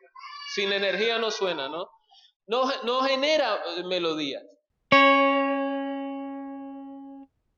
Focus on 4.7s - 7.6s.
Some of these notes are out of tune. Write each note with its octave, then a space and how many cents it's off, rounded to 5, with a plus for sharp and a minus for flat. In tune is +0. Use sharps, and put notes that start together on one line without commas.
C#4 -20 C#5 +0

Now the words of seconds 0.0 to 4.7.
sin energía no suena, ¿no? No, no genera melodías.